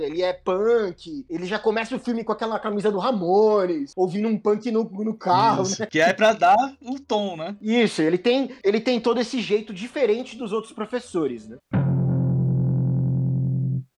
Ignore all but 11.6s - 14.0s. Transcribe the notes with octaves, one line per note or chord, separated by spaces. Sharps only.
C3 F3 F#3 C4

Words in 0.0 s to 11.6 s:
Ele é punk, ele já começa o filme com aquela camisa do Ramones, ouvindo um punk no, no carro, Isso, né? Que é para dar o tom, né? Isso, ele tem, ele tem todo esse jeito diferente dos outros professores, né?